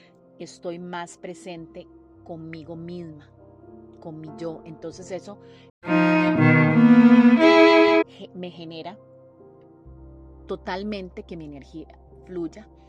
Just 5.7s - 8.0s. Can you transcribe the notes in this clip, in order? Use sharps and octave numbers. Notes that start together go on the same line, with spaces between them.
F3 D#4
B2 D#3
A#3 B3
E4 G#4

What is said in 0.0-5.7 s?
Estoy más presente conmigo misma, con mi yo. Entonces eso